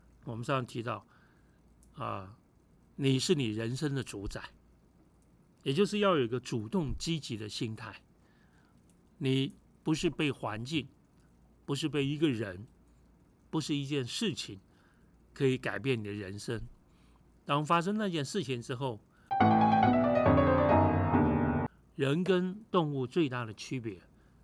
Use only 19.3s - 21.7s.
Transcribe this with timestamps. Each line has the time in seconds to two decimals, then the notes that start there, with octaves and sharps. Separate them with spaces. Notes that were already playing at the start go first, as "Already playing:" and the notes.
19.31 G5
19.40 A1 A2 E3 F#5
19.51 G5
19.61 G#5
19.72 G5
19.83 B1 B2 F#5
19.93 E5
20.04 D5
20.15 D#5
20.25 F1 F2 D3 C#5
20.37 C#5
20.47 C5
20.58 D5
20.69 G1 F#2 D#3 D#5
21.12 E1 D#2 D3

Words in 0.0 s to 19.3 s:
我们上次提到啊，你是你人生的主宰，也就是要有一个主动积极的心态。你不是被环境，不是被一个人，不是一件事情。可以改变你的人生。当发生那件事情之后，